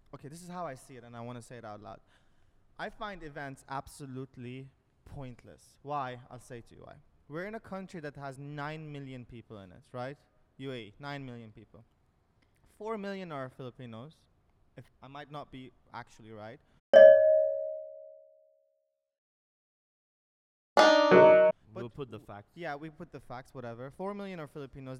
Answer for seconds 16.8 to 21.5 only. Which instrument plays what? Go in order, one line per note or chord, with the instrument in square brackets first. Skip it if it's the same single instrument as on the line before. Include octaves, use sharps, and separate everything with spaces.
[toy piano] C#5 D#5
[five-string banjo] D4 D#4
[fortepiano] F#3 [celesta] A#4 D#5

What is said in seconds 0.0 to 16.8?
okay. This is how I see it, and I want to say it out loud. I find events absolutely pointless. Why? I'll say to you why. We're in a country that has nine million people in it, right? UAE, nine million people. Four million are Filipinos. If I might not be actually right.